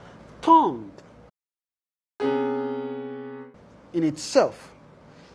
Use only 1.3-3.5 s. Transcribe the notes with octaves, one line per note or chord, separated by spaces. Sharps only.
C3 B3 C#4 G#4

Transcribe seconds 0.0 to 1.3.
Tongue